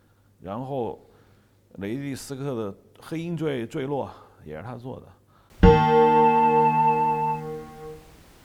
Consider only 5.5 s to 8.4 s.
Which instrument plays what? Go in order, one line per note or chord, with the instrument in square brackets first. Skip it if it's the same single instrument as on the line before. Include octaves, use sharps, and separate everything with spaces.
[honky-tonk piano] D#3 [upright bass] A#3 [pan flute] A5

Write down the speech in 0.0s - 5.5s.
然后雷利斯科的《黑鹰坠坠落》也是他做的，